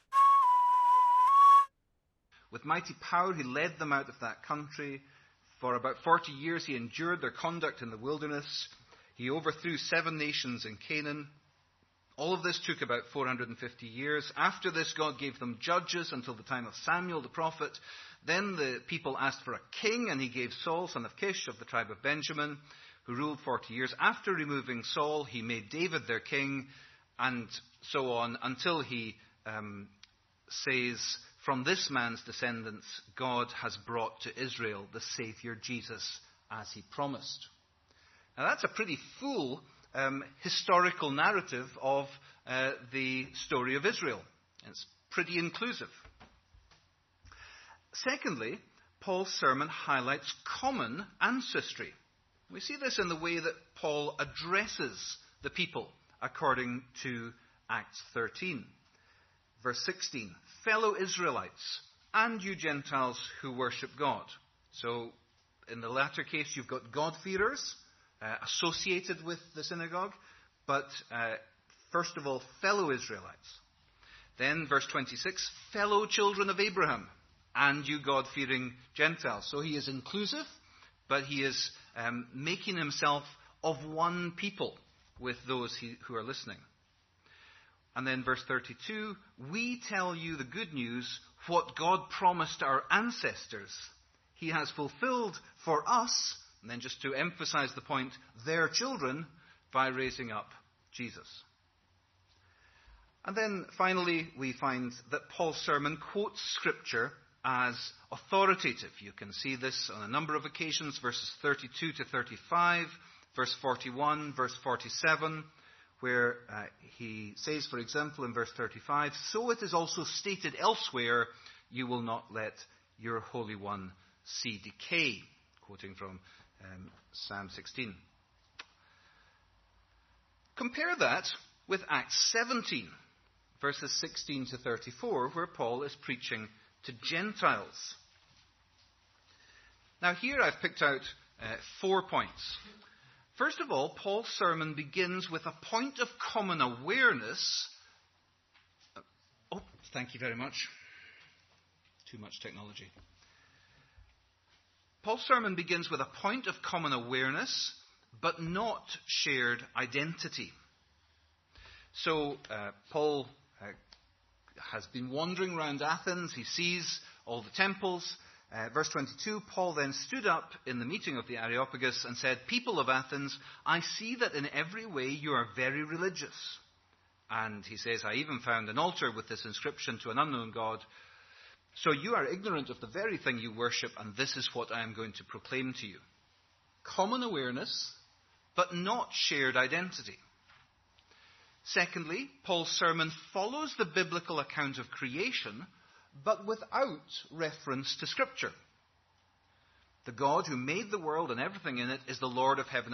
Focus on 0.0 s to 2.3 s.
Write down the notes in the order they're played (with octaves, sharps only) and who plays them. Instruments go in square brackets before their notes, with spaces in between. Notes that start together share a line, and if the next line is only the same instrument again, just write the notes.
[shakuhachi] C#6
B5
C#6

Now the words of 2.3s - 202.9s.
With mighty power, he led them out of that country. For about 40 years, he endured their conduct in the wilderness. He overthrew seven nations in Canaan. All of this took about 450 years. After this, God gave them judges until the time of Samuel the prophet. Then the people asked for a king, and he gave Saul, son of Kish, of the tribe of Benjamin, who ruled 40 years. After removing Saul, he made David their king, and so on, until he um, says, From this man's descendants, God has brought to Israel the Saviour Jesus, as he promised. Now, that's a pretty full um, historical narrative of uh, the story of Israel. It's pretty inclusive. Secondly, Paul's sermon highlights common ancestry. We see this in the way that Paul addresses the people according to Acts 13. Verse 16 Fellow Israelites, and you Gentiles who worship God. So, in the latter case, you've got God-fearers uh, associated with the synagogue, but uh, first of all, fellow Israelites. Then, verse 26, fellow children of Abraham, and you God fearing Gentiles. So he is inclusive, but he is um, making himself of one people with those he, who are listening. And then verse 32 We tell you the good news, what God promised our ancestors. He has fulfilled for us, and then just to emphasize the point, their children, by raising up Jesus. And then finally, we find that Paul's sermon quotes Scripture as authoritative. You can see this on a number of occasions, verses 32 to 35, verse 41, verse 47, where uh, he says, for example, in verse 35, So it is also stated elsewhere, you will not let your Holy One see decay, quoting from um, Psalm 16. Compare that with Acts 17, verses 16 to 34, where Paul is preaching to Gentiles. Now, here I've picked out uh, four points. First of all, Paul's sermon begins with a point of common awareness. Oh, thank you very much. Too much technology. Paul's sermon begins with a point of common awareness, but not shared identity. So, uh, Paul uh, has been wandering around Athens. He sees all the temples. Uh, verse 22 Paul then stood up in the meeting of the Areopagus and said, People of Athens, I see that in every way you are very religious. And he says, I even found an altar with this inscription to an unknown God. So you are ignorant of the very thing you worship, and this is what I am going to proclaim to you. Common awareness, but not shared identity. Secondly, Paul's sermon follows the biblical account of creation, but without reference to Scripture. The God who made the world and everything in it is the Lord of heaven